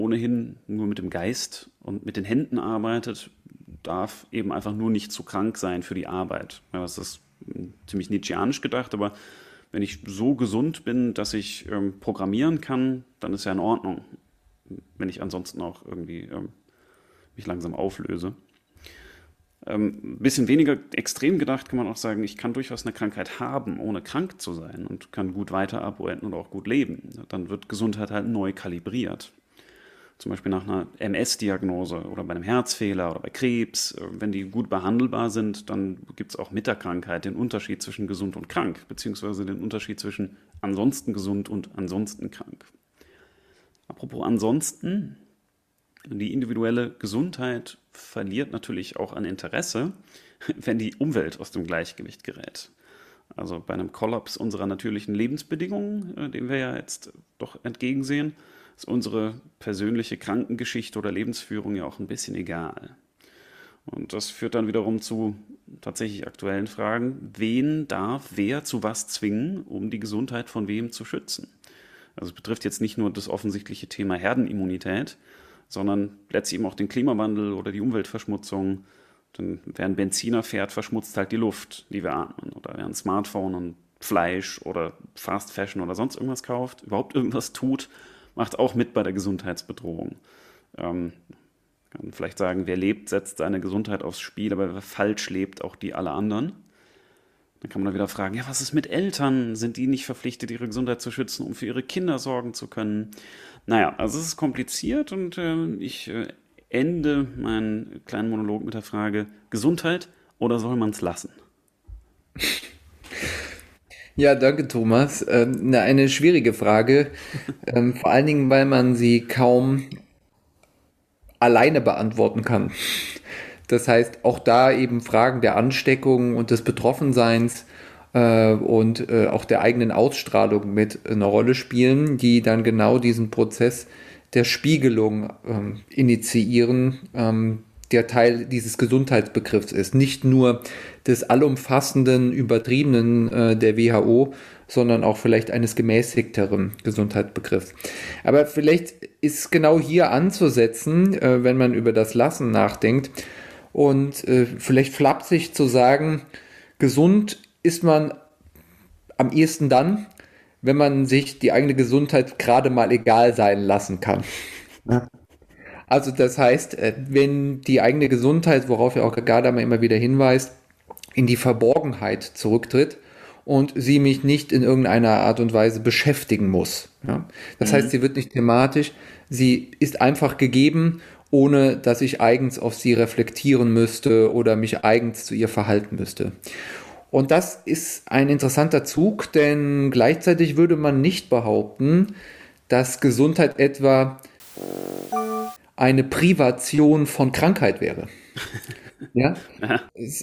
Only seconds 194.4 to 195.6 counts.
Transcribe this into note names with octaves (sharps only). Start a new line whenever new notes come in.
F#1
A3 F#5 D6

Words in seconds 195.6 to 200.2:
eine Privation von Krankheit wäre. ja? Es,